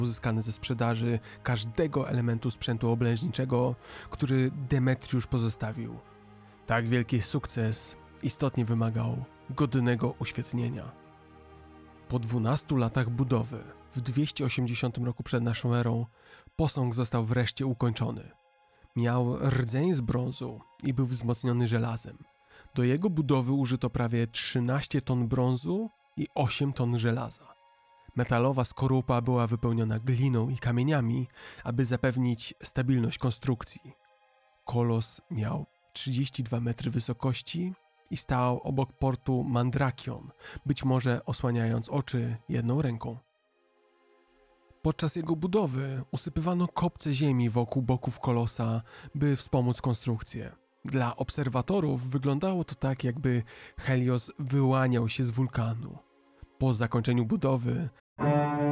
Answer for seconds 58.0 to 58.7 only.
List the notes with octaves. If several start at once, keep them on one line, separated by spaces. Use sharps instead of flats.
D3